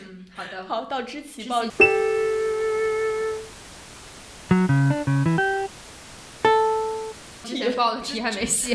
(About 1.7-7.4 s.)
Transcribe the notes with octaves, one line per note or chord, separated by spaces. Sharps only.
G4 A4 E7
F#3
C#3
D4
C#3
E3
G4
A4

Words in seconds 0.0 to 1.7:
嗯，好的。好，到知棋报题。